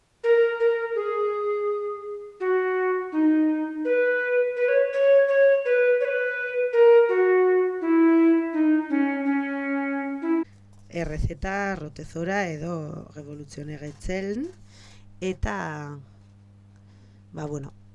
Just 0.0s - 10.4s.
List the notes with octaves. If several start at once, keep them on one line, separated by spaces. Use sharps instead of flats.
A#4
A#4
G#4
F#4
D#4
B4
B4
C#5
C#5
C#5
B4
C#5
B4
A#4
F#4
E4
D#4
C#4
C#4
E4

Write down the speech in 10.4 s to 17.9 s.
RZ, Rotezora edo Revoluzione Getzeln eta ba bueno,